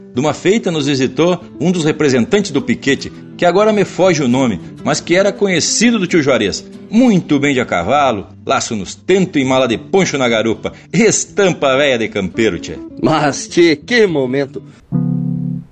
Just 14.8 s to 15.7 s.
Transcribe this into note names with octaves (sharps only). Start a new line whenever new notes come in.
C#3 F3 B3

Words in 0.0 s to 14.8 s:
De uma feita nos visitou um dos representantes do piquete, que agora me foge o nome, mas que era conhecido do tio Juarez. Muito bem de a cavalo, laço nos tentos e mala de poncho na garupa. Estampa velha de campeiro, tchê. Mas, tchê, que momento!